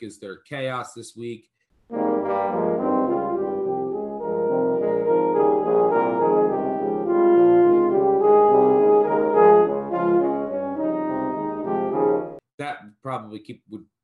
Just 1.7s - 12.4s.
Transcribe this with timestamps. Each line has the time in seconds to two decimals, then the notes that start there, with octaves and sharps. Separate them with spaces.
1.92 G#1 G#2 G3 A#3
2.21 G2 G3 A#3
2.49 G2 F3 G#3 A#3
2.78 G#1 G2 D#3 G3 C4
3.06 C#2 C#3 G3 F4
3.35 G#1 G2 G3 G4
3.63 C2 C3 F3 G4
3.92 C#2 C#3 G#3 G#4
4.20 G2 F3 G#3 A#4
4.48 F2 C3 D#3 G3
4.77 A#1 A#2 G#3
5.05 G#1 G#2 F3 A#4
5.34 D#2 C#3 G3 G#4
5.63 A#1 A#2 G3 G#4
5.92 C2 A#2 G3 A#4
6.20 F2 D#3 G#3 G#4
6.48 C#2 C3 D#3 G3 G4
6.77 D#2 C#3 F3 G#3
7.06 G#1 G#2 G3 F4
7.35 A#1 A#2 F3
7.62 C#2 C3 D#3 G#3
7.90 C#2 C#3 G3 G4
8.19 G2 D#3 G#3 G#4
8.48 C2 C3 D#3 G3
8.76 D#2 C#3 G#3
9.05 D#2 C#3 G#3 A#4
9.34 G2 F3 G#3 G#4
9.62 C#2 C#3 G#3
9.90 C#2 C#3 F3 G#3 F4
10.19 C#2 C#3 G#3 C#4
10.48 G2 G3 C#4
10.76 F2 C#3 G3 D#4
11.05 C#2 C3 G3
11.34 D#2 D#3 G#3
11.62 C2 C3 F3 G#3 G4
11.90 D#2 C#3 F3 G#4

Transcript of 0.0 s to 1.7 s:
Is there chaos this week?